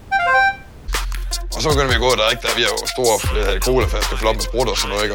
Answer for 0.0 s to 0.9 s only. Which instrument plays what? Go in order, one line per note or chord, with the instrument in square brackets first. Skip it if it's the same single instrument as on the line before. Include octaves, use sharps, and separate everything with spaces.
[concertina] G5
F5
C5
G5